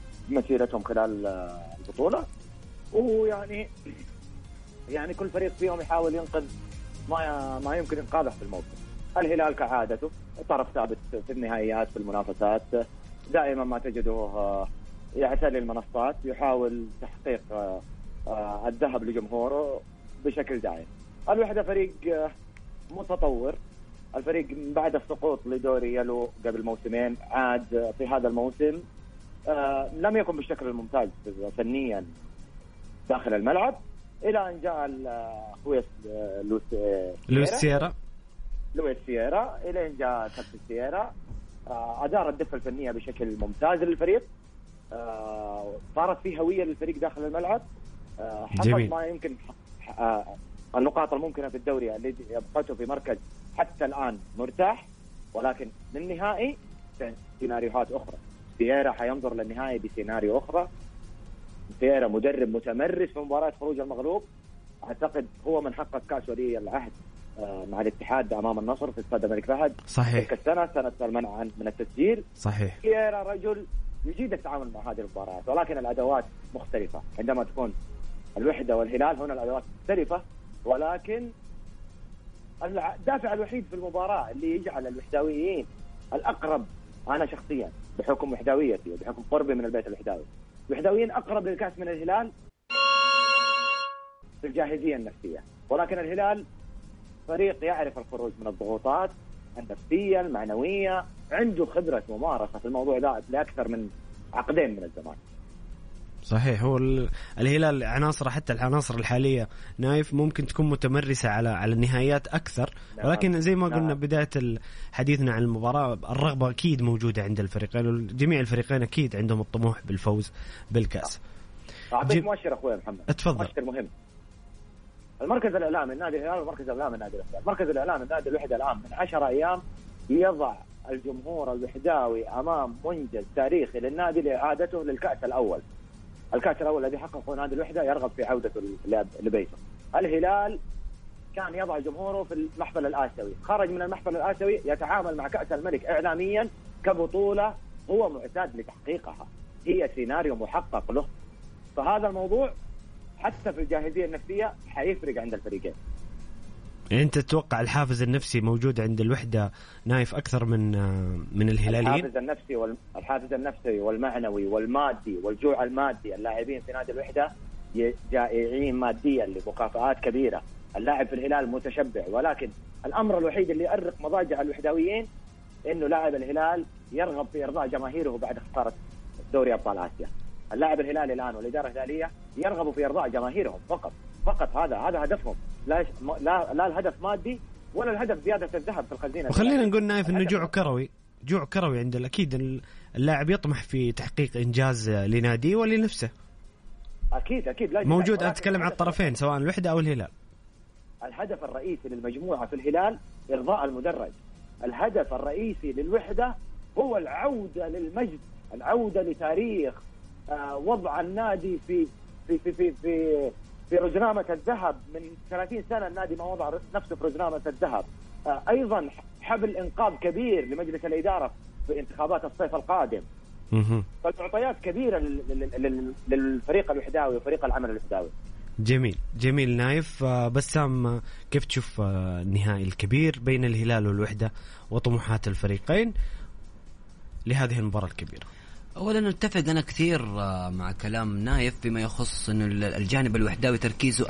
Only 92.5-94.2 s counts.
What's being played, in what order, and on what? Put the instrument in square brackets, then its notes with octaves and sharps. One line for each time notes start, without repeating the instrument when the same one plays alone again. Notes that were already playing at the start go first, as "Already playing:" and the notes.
[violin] C#5 F6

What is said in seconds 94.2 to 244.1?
في الجاهزية النفسية. ولكن الهلال فريق يعرف الخروج من الضغوطات النفسية المعنوية عنده خبرة ممارسة في الموضوع ده لأكثر من عقدين من الزمان. صحيح هو ال- الهلال عناصر حتى العناصر الحالية نايف ممكن تكون متمرسة على على النهائيات أكثر نعم. ولكن زي ما قلنا نعم. بداية حديثنا عن المباراة الرغبة أكيد موجودة عند الفريقين وجميع الفريقين أكيد عندهم الطموح بالفوز بالكأس أعطيك مؤشر أخوي محمد اتفضل. مؤشر مهم المركز الاعلامي النادي الهلال والمركز الاعلامي النادي الوحده، المركز الاعلامي النادي الوحده الآن من 10 أيام يضع الجمهور الوحداوي أمام منجز تاريخي للنادي لإعادته للكأس الأول. الكاس الأول الذي حققه نادي الوحدة يرغب في عودته لبيته. الهلال كان يضع جمهوره في المحفل الآسيوي، خرج من المحفل الآسيوي يتعامل مع كأس الملك اعلاميا كبطولة هو معتاد لتحقيقها. هي سيناريو محقق له. فهذا الموضوع حتى في الجاهزية النفسية حيفرق عند الفريقين. يعني انت تتوقع الحافز النفسي موجود عند الوحدة نايف أكثر من آه، من الهلاليين؟ الحافز النفسي وال... الحافز النفسي والمعنوي والمادي والجوع المادي اللاعبين في نادي الوحدة جائعين ماديا لمكافآت كبيرة. اللاعب في الهلال متشبع ولكن الأمر الوحيد اللي يؤرق مضاجع الوحداويين إنه لاعب الهلال يرغب في إرضاء جماهيره بعد خسارة دوري أبطال آسيا. اللاعب الهلالي الآن والإدارة الهلالية يرغبوا في إرضاء جماهيرهم فقط فقط هذا هذا هدفهم. لا لا لا الهدف مادي ولا الهدف زيادة الذهب في الخزينة. وخلينا نقول نايف إنه جوع كروي. جوع كروي عند أكيد اللاعب يطمح في تحقيق إنجاز لناديه ولنفسه. أكيد أكيد. لا موجود أنا أتكلم عن الطرفين سواء الوحدة أو الهلال. الهدف الرئيسي للمجموعة في الهلال إرضاء المدرج. الهدف الرئيسي للوحدة هو العودة للمجد العودة لتاريخ آه، وضع النادي في في في في في, في رزنامه الذهب من 30 سنة النادي ما وضع نفسه في رزنامه الذهب. آه، أيضا حبل إنقاذ كبير لمجلس الإدارة في انتخابات الصيف القادم. فالمعطيات لل- للفريق الوحداوي وفريق العمل الوحداوي. جميل. جميل نايف. آه، بسام آه، كيف تشوف النهائي الكبير بين الهلال والوحدة وطموحات الفريقين لهذه المباراة الكبيرة؟ اولا نتفق أنا كثير آه، مع كلام نايف فيما يخص إنه ال- الجانب الوحداوي تركيزه